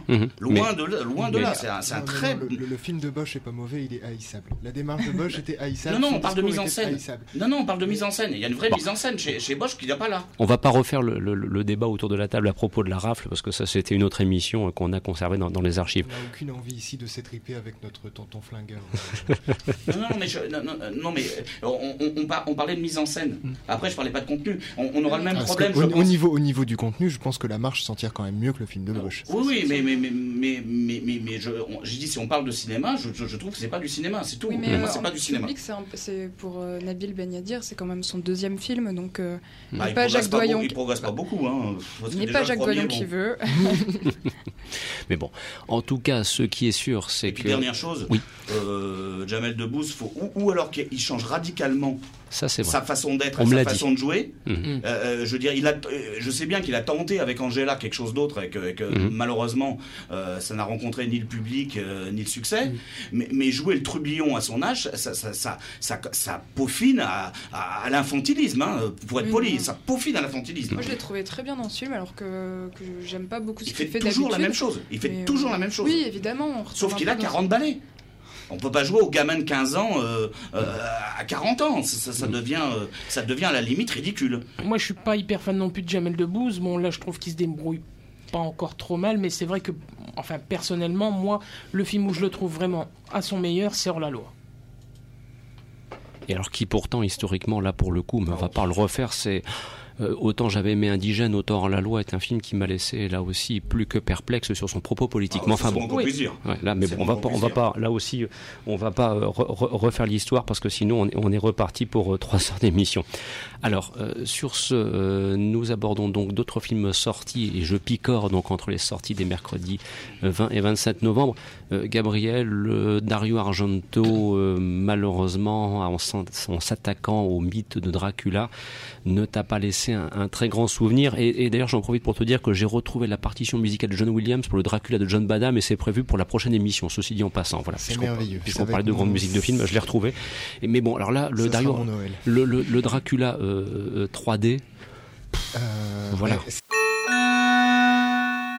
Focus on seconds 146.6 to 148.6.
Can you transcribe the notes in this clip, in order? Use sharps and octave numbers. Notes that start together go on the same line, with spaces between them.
A4 C#6 A#6 E7
B3 F#5 F#6 A6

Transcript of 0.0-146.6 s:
Mhm. Loin de là, loin de mais- là. C'est un, Non, très. non, le, film de Bosch est pas mauvais, il est haïssable. La démarche de Bosch était haïssable. Non, non, on parle de mise en scène. haïssable. Non, non, on parle de mise en scène. Il y a une vraie Bon. mise en scène chez, chez Bosch qu'il n'y a pas là. On va pas refaire le, le- le débat autour de la table à propos de la rafle, parce que ça c'était une autre émission qu'on a conservée dans, dans les archives. On n'a aucune envie ici de s'étriper avec notre tonton flingueur. Non, non, mais, je- non, non, non, mais on, on- on par- on parlait de mise en scène. Après, je parlais pas de contenu. On, on aura le même Parce problème. que je au, pense. niveau, au niveau du contenu, je pense que la marche s'en tire quand même mieux que le film de Bosch. Oui, oui, mais, mais, mais, mais, mais, mais, mais je, dit, si on parle de cinéma, je, je, je trouve que c'est pas du cinéma, c'est tout. Oui, mais c'est pas du cinéma. c'est pour euh, Nabil Ben Yadir, c'est quand même son deuxième film, donc euh, Bah, n'est il pas progresse Jacques pas Doyon. il progresse pas beaucoup. Hein, Ce que n'est pas Jacques premier, Doyon bon. qui veut. Mais bon, en tout cas, ce qui est sûr, c'est Et puis que dernière chose, Oui. euh, Jamel Debbouze, faut ou, ou alors qu'il change radicalement ça c'est vrai. sa façon d'être, et sa façon de jouer. Mhm. Euh, euh, je veux dire, il a, euh, je sais bien qu'il a tenté avec Angela quelque chose d'autre et que, et que Mhm. malheureusement euh, ça n'a rencontré ni le public euh, ni le succès. Mhm. Mais, mais jouer le trublion à son âge, ça, ça, ça, ça, ça peaufine à, à, à l'infantilisme, hein, pour être poli, ça peaufine à l'infantilisme. Moi, je l'ai trouvé très bien dans ce film, alors que, que j'aime pas beaucoup ce Il qu'il fait fait toujours la même chose. Il fait euh, toujours la même chose. Oui, évidemment. Sauf qu'il a dans 40 balais. On peut pas jouer au gamin de 15 ans euh, euh, à 40 ans. Ça, ça, Mm. ça devient, euh, ça devient à la limite ridicule. Moi, je suis pas hyper fan non plus de Jamel Debbouze. Bon, là, je trouve qu'il se débrouille pas encore trop mal, mais c'est vrai que, enfin, personnellement, moi, le film où je le trouve vraiment à son meilleur, c'est Hors la loi. Et alors qui pourtant historiquement là pour le coup, mais on va pas le refaire, c'est euh, autant j'avais aimé Indigène, autant La Loi est un film qui m'a laissé là aussi plus que perplexe sur son propos politique. Ah, mais c'est enfin bon, oui. Ouais, là, mais bon, on va pas, on va pas, là aussi, euh, on va pas euh, re- re- refaire l'histoire parce que sinon on est, on est reparti pour euh, trois heures d'émission. Alors, euh, sur ce, euh, nous abordons donc d'autres films sortis et je picore donc entre les sorties des mercredis euh, 20 et 27 novembre. Euh, Gabriel, euh, Dario Argento, euh, malheureusement, en s'attaquant au mythe de Dracula, ne t'a pas laissé un, un très grand souvenir. Et, et d'ailleurs, j'en profite pour te dire que j'ai retrouvé la partition musicale de John Williams pour le Dracula de John Badham et c'est prévu pour la prochaine émission. Ceci dit en passant, voilà. C'est Puisqu'on- merveilleux. Puisqu'on parlait de grande musique de film, je l'ai retrouvé. Et, mais bon, alors là, le Dario, le, le, le Dracula euh, euh, 3D, Euh, Voilà.